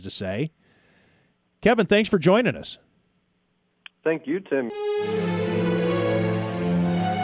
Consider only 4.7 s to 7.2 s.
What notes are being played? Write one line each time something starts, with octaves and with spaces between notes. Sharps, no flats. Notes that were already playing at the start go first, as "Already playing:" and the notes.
Already playing: G#4
G#2 F3 A4
A2 F3 B4
A2 F3 C#5
A2 F3
F2 F3
G#2 F3 F#5